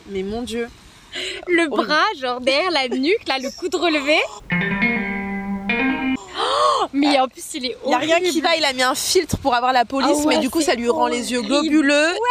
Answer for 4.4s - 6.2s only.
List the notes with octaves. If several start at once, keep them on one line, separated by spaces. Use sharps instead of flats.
F3
G3
G3
A#3
G3
A#3
C4
D#4
C4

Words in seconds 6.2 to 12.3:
Oh, mais en plus, il est Il y a rien horrible. qui va, il a mis un filtre pour avoir la police, Ah ouais, mais du coup ça lui rend les yeux horrible. globuleux.